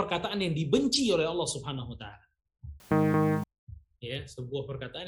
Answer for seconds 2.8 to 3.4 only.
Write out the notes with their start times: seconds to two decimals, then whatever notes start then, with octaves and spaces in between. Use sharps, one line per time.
2.91 G#2 D#3
3.14 D#3